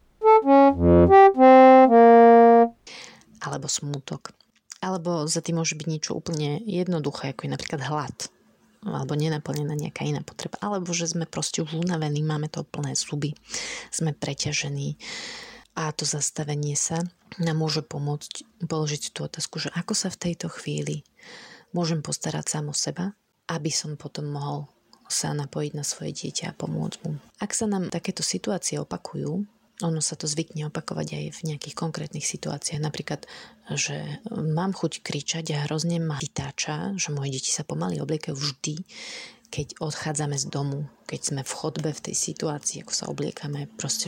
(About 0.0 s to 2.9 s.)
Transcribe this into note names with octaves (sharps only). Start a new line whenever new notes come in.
A4
C#4
F2
G4
C4
A#3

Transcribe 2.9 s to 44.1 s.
Alebo smútok. Alebo za tým môže byť niečo úplne jednoduché, ako je napríklad hlad alebo nenaplnená nejaká iná potreba, alebo že sme proste už unavení, máme to plné zuby, sme preťažení, a to zastavenie sa nám môže pomôcť položiť tú otázku, že ako sa v tejto chvíli môžem postarať sám o seba, aby som potom mohol sa napojiť na svoje dieťa a pomôcť mu. Ak sa nám takéto situácie opakujú, ono sa to zvykne opakovať aj v nejakých konkrétnych situáciách. Napríklad, že mám chuť kričať a hrozne ma vytáča, že moje deti sa pomaly obliekajú vždy, keď odchádzame z domu, keď sme v chodbe v tej situácii, ako sa obliekame, proste